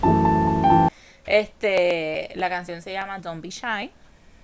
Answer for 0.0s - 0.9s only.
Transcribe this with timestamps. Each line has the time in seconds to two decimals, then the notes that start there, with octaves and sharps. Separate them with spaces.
0.03 F#2 E3 A3 A5
0.25 A5
0.47 A5
0.64 G5
0.70 E3 A5